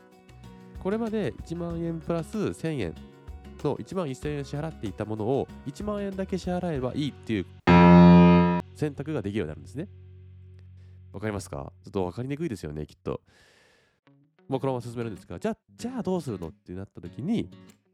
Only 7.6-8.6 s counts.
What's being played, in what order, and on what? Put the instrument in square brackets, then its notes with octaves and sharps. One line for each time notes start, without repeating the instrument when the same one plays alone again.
[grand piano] F2